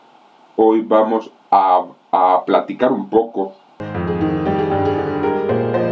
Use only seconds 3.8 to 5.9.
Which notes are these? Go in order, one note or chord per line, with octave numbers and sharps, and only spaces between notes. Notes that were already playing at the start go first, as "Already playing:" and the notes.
Already playing: G#2 D#3 G#3 G#4 C5
F2
G#4
D#3
G3 G4
G#4
G2 G4
G#4
D3
G#3 G4 A#4
A#2 G#4 C5
F3 C5 D#5